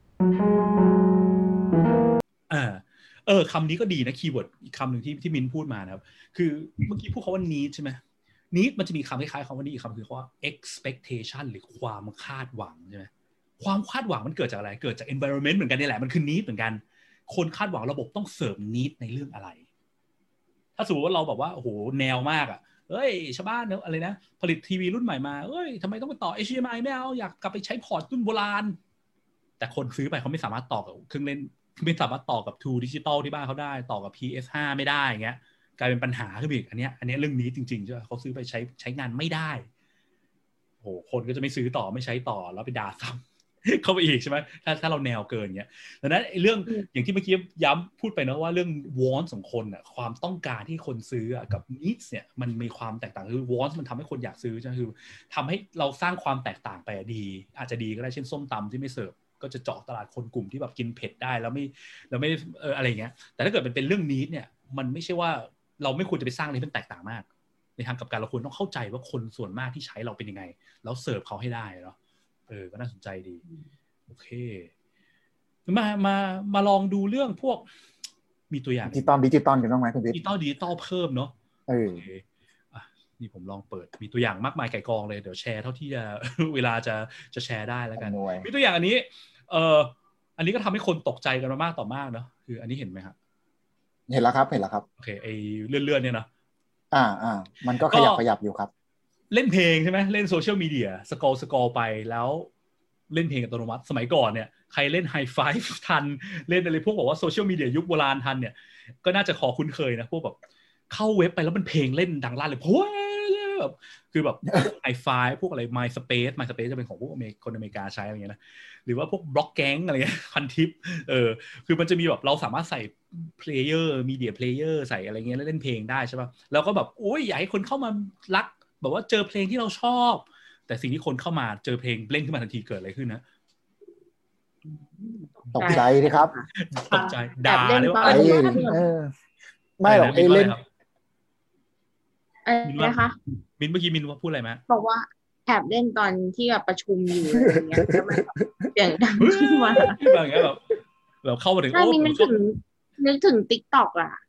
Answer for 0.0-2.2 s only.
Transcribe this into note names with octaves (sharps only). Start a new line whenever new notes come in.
F#3
G#3
G#3
F#3
E3
A#3
B3